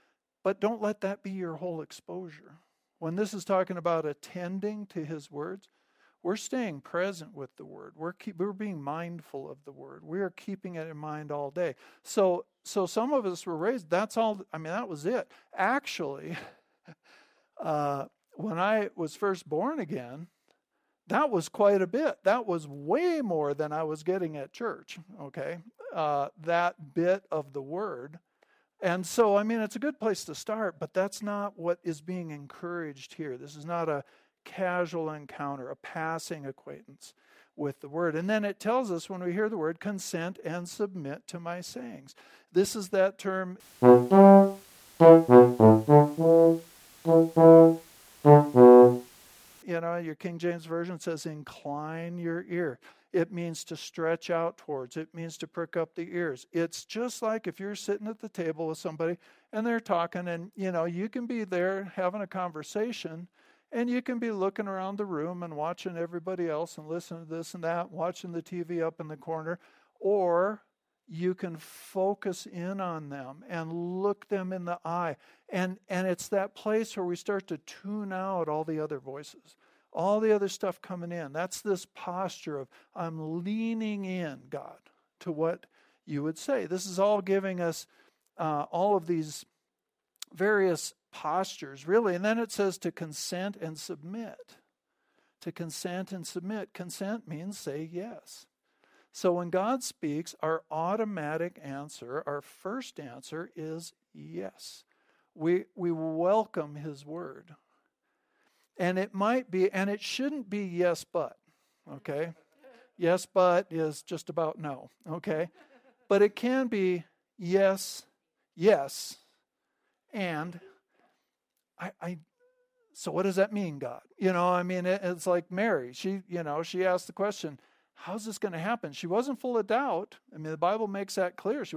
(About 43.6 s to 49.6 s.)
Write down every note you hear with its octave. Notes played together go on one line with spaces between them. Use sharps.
B2
G3
E3
B2
A2
D3
E3
E3
E3
D3
B2